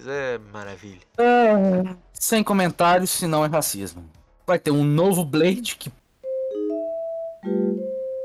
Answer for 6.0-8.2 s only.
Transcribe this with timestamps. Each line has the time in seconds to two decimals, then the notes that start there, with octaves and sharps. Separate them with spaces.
6.24 C5
6.51 D#4 G#4
6.70 E5
7.43 G3 A3 F4 G4 B4
7.77 C5